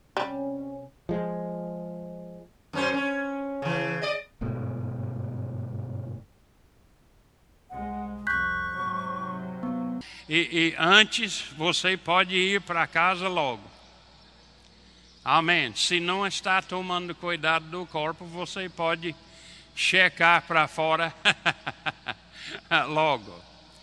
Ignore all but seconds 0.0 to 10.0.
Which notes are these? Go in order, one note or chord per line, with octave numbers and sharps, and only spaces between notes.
C3 G3 C#4
F3 G#3
F#2 C#4 C5
C#4
C#3 E3
D5 D#5
G1 G#2 B2 A3
C2 G#3 F#5
C2 F2 C#6 F#6 G6 B6
G#2 C3 F#3
B3